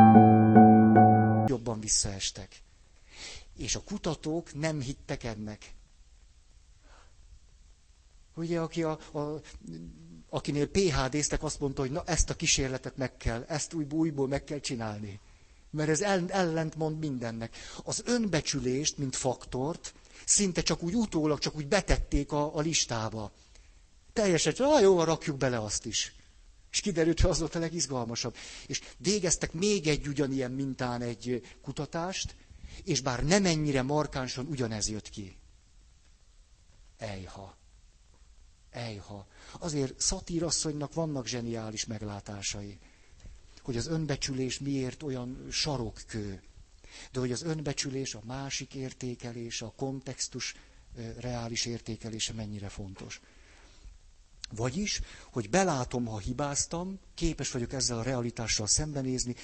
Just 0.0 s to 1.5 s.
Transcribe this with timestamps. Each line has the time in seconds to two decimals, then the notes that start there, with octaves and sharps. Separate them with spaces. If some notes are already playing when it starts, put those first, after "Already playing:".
Already playing: A2 G5
0.14 A2 F#5
0.55 A2 F#5
0.95 A2 F#5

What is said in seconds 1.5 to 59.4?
jobban visszaestek. És a kutatók nem hittek ennek. Ugye, aki a, a, akinél PHD-ztek, azt mondta, hogy na ezt a kísérletet meg kell, ezt újból, újból meg kell csinálni. Mert ez ellent mond mindennek. Az önbecsülést, mint faktort, szinte csak úgy utólag, csak úgy betették a, a listába. Teljesen, ah, jó, rakjuk bele azt is. És kiderült, hogy az volt a legizgalmasabb. És végeztek még egy ugyanilyen mintán egy kutatást, és bár nem ennyire markánsan ugyanez jött ki. Ejha. Ejha. Azért szatírasszonynak vannak zseniális meglátásai. Hogy az önbecsülés miért olyan sarokkő. De hogy az önbecsülés, a másik értékelése, a kontextus reális értékelése mennyire fontos. Vagyis, hogy belátom, ha hibáztam, képes vagyok ezzel a realitással szembenézni,